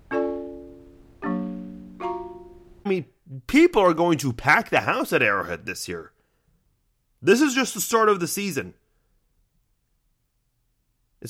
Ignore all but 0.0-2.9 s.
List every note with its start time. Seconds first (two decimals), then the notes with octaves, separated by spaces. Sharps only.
0.11 C#4 F4 A4 D5 G#5 C#6
1.22 F#3 A#3 D4 G4
2.00 F4 F#4 F5 A#5 C#6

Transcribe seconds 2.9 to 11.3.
mean, people are going to pack the house at Arrowhead this year. This is just the start of the season. And